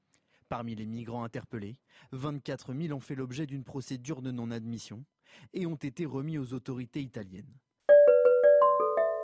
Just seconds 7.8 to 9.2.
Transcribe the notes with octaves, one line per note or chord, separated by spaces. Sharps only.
D5
B4
B4
D5
C6
A4
E5